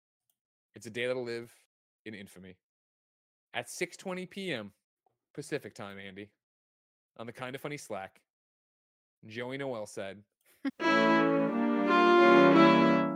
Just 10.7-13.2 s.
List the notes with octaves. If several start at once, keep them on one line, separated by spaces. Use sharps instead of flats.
E3 A3 C#4 E4
G3 A#3 D4
F4
E3 G3 A#3 C#4
E4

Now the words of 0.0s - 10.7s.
It's a day that'll live in infamy. At 6:20 p.m. Pacific time, Andy, on the kind of funny Slack, Joey Noel said,